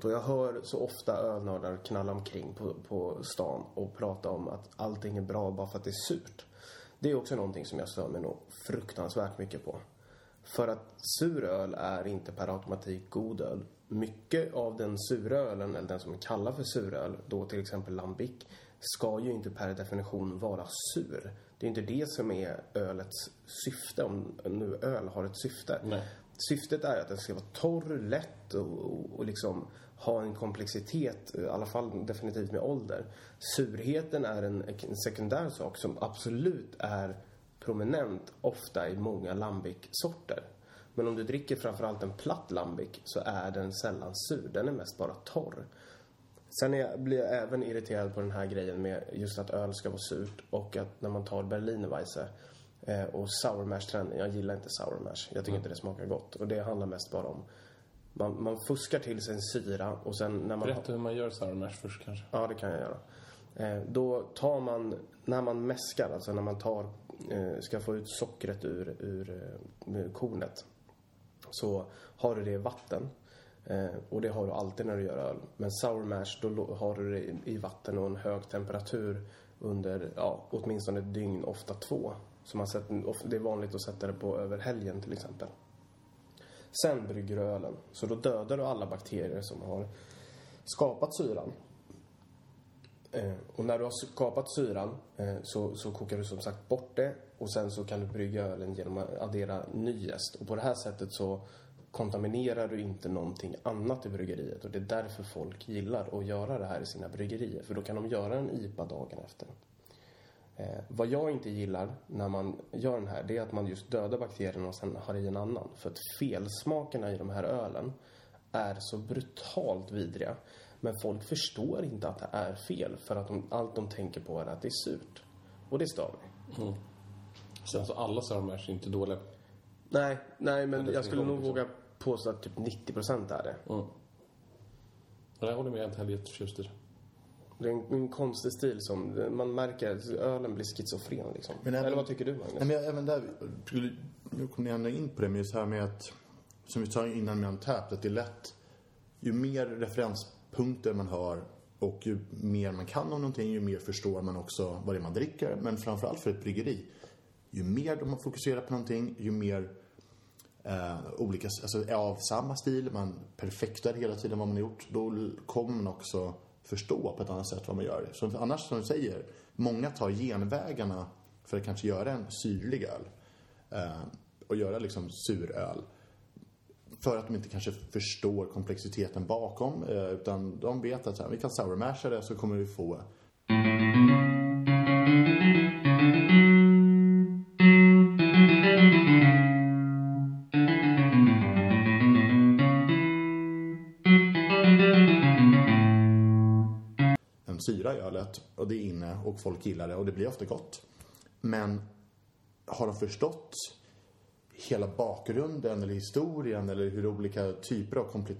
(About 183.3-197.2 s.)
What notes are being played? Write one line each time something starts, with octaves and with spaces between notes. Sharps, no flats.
A2
A2
A2
B2
C#3
C#3
C#3
D3
E3
F#3
E3
C#3
D3
E3
F#3
F#3
E3
F#3
E3
G3
F#3
E3
D3
C#3
D3
E3
D3
C#3
B2
A2
G2
G2
A2
A2
B2
A2
B2
C#3
E3
F#3
E3
G3
F#3
G3
F#3
E3
C#3
B2
C#3
A2
C#3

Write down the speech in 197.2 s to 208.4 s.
en syra i ölet. Och det är inne och folk gillar det och det blir ofta gott. Men har de förstått hela bakgrunden eller historien eller hur olika typer av